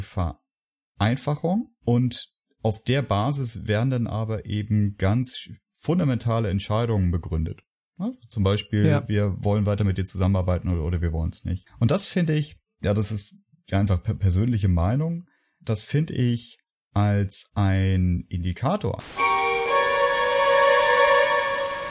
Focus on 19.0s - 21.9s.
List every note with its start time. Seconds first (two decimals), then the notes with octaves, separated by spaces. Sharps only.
19.17 G4 A#4 C#6 D7
19.68 B4 C#5 D5 A#5 C#6 G#6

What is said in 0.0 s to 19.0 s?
Vereinfachung und auf der Basis werden dann aber eben ganz fundamentale Entscheidungen begründet. Also zum Beispiel, ja. wir wollen weiter mit dir zusammenarbeiten oder, oder wir wollen es nicht. Und das finde ich, ja, das ist einfach persönliche Meinung, das finde ich als ein Indikator,